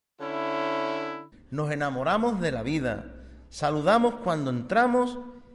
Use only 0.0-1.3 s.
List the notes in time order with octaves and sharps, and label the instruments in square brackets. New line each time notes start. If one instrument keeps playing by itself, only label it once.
[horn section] D3 C#4 E4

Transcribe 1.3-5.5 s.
nos enamoramos de la vida, saludamos cuando entramos